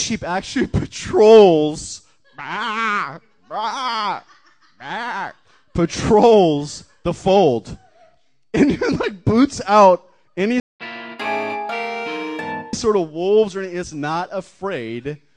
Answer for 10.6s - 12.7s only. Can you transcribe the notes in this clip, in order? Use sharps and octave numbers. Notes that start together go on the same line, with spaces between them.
A#3 E4 F4
A2 A3 C#4 D#4 G#4 D6
A3 G4 A#4 F5
D#4 A4 C6
E2 G#2 A5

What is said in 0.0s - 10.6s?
sheep actually patrols, bah, bah, bah, patrols the fold, and like boots out any